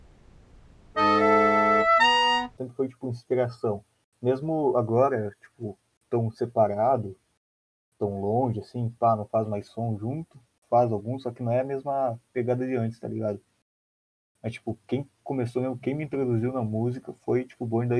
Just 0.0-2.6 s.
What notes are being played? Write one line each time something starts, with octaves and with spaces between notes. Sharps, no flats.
G#2 A4 D#5
E5
B3 A#5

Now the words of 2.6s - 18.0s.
Sempre foi, tipo, inspiração. Mesmo agora, tipo, tão separado, tão longe, assim, pá, não faz mais som junto, faz alguns, só que não é a mesma pegada de antes, tá ligado? Mas, tipo, quem começou mesmo, quem me introduziu na música foi, tipo, o Bonde da